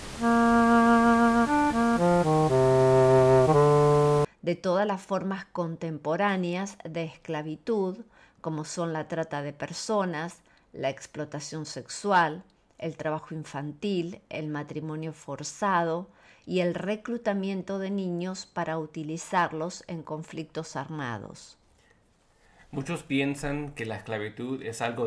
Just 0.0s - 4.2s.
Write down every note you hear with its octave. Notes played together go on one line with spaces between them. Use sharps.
A#3
D4
A#3
F3
D#3
C3
D#3
D3